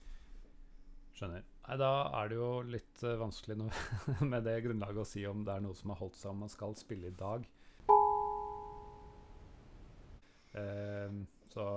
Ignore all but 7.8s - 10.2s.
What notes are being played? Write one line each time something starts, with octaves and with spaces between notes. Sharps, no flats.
G#4 G#5 A5 B5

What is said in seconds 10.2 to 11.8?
Ehm, så